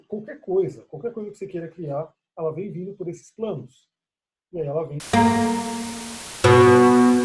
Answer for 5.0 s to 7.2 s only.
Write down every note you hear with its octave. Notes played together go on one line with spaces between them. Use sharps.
A#3
B2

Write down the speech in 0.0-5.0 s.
qualquer coisa, qualquer coisa que você queira criar, ela vem vindo por esses planos. E aí ela vem